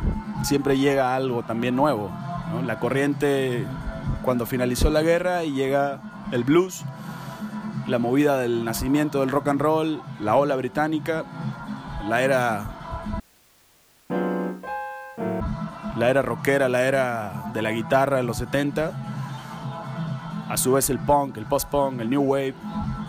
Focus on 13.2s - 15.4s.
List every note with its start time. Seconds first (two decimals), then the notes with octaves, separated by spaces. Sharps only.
14.10 F#3 G#3 B3 C4 D4 F4
14.63 C5 G#5
15.17 A2 F#3 A3 A#3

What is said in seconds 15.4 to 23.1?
la era rockera, la era de la guitarra en los 70 a su vez el punk, el post-punk, el new wave,